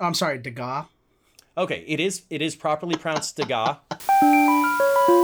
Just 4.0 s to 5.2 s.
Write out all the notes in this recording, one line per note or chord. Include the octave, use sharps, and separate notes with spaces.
G5
D4
D7
B5
F6
C#5
B5
F4